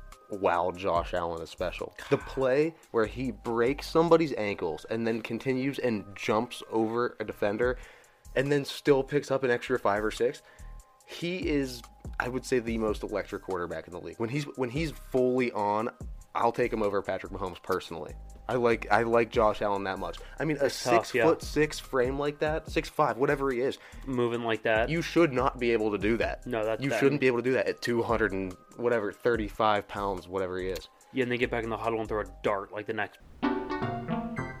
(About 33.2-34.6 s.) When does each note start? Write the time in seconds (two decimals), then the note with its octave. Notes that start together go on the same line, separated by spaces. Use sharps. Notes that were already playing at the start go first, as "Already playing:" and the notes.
33.43 B3 C#4 D4 E4 F#4 G4
33.70 D4 F#4
33.82 A2 C3 A#3 F#4 F5
34.08 E3 A3 A#3
34.36 F2 C3 G6 B6 C7